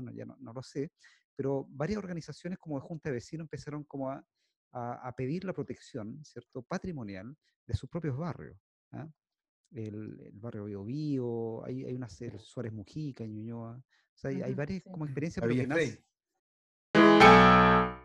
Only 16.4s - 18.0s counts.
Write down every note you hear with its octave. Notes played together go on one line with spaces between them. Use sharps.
E3 G#3
B1 A4 G5 G#5 C#7